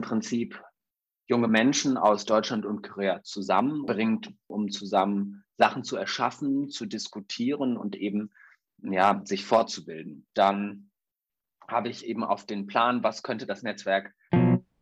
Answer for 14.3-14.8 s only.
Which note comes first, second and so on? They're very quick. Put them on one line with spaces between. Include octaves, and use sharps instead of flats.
F3 B2 F#3